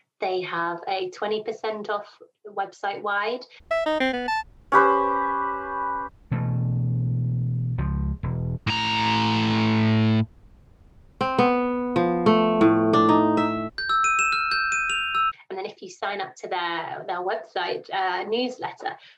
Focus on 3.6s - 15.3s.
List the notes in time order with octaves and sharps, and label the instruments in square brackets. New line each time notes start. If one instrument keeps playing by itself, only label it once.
[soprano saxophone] E5
D#4
C4
B3
A5
[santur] C#4 G4 B4 C5
[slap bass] B2 E3 A3
C#2 F3
E1
[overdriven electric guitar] A2 A#5
[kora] C4
B3
F3
A3
A2
D4
D#4
E5
[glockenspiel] G6
E6
D#7
E7
F6
G6
D#7
F7
E6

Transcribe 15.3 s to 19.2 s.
And then if you sign up to their, their website uh, newsletter,